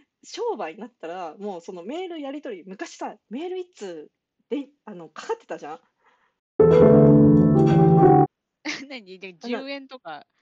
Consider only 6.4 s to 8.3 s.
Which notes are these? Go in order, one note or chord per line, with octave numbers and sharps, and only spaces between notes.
E1 A4
D2 B4
A3 A4
D3
D3
E1
D2
A1 G4
A1
G4
A1
G4
D3 F#4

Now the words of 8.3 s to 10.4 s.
何？で10円とか。